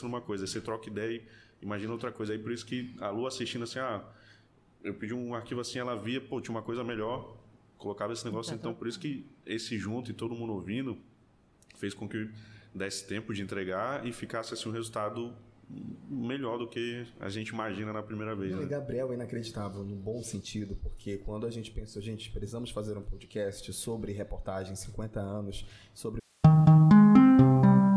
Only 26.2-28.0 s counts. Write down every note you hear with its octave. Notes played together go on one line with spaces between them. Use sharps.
D#3
D#3
G#3
C4
C3
G3